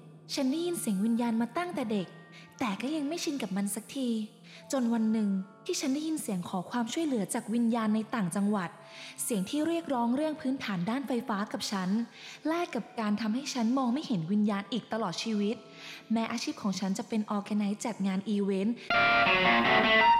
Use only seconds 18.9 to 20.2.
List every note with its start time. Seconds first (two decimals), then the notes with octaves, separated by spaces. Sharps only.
18.91 D5 F5
19.26 F#3
19.45 A#2
19.65 B2 A3
19.84 A3
20.01 A#5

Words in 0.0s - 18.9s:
ฉันได้ยินเสียงวิญญาณมาตั้งแต่เด็กแต่ก็ยังไม่ชินกับมันสักทีจนวันหนึ่งที่ฉันได้ยินเสียงขอความช่วยเหลือจากวิญญาณในต่างจังหวัดเสียงที่เรียกร้องเรื่องพื้นฐานด้านไฟฟ้ากับฉันแลกกับการทำให้ฉันมองไม่เห็นวิญญาณอีกตลอดชีวิตแม้อาชีพของฉันจะเป็นออแกไนซ์จัดงานอีเวนต์